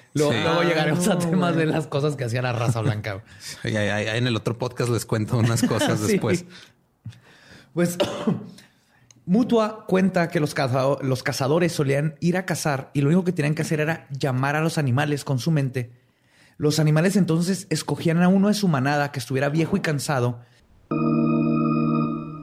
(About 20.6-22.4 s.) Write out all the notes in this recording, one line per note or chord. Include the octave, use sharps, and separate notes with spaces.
D#3 A#3 D4 E4 D#6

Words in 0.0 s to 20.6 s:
Luego, Sí. luego llegaremos a Ah, no, temas de las cosas que hacía la raza blanca. güey. Ay, ay, ay, en el otro podcast les cuento unas cosas Sí. después. Pues Mutua cuenta que los cazadores solían ir a cazar y lo único que tenían que hacer era llamar a los animales con su mente. Los animales entonces escogían a uno de su manada que estuviera viejo y cansado